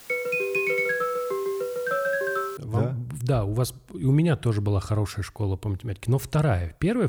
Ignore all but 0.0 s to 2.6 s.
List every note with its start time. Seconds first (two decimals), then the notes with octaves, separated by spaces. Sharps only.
0.10 B4 C#7
0.25 B4
0.32 D#7
0.40 G4
0.55 G4 D#7
0.67 C#7
0.70 B4
0.78 C#7
0.85 B4 G#6
1.00 B4 E6
1.15 B4
1.30 G4
1.46 G4
1.60 B4
1.76 B4
1.87 G6
1.91 C#5 E6
2.05 C#5 G6
2.13 G#6
2.21 G4
2.27 G6
2.36 G4 E6